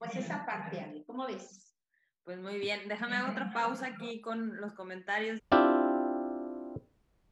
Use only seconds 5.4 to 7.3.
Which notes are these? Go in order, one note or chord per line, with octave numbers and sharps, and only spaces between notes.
C4 D4 E4 F4 G4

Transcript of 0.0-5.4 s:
pues esa parte, Ale, ¿cómo ves? Pues muy bien, déjame otra pausa aquí con los comentarios.